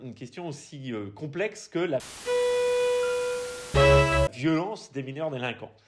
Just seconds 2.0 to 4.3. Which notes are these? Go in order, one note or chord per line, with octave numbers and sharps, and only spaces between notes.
B4
F6
C#2 E4 G#4 C#5 E5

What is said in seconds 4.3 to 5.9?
violence des mineurs délinquants.